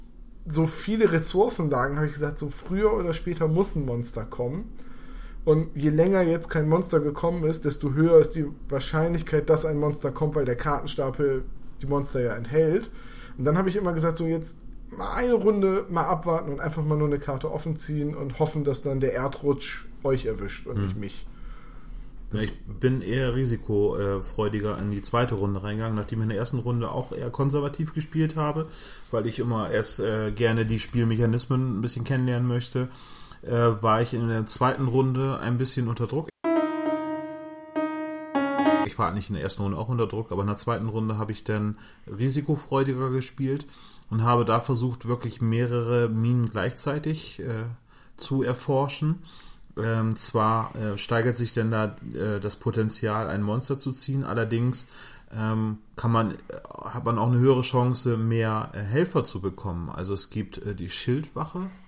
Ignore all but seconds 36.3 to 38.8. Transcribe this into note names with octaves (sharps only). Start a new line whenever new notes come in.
E4
D#4
D#4
D#4
C#4
C#4
D#4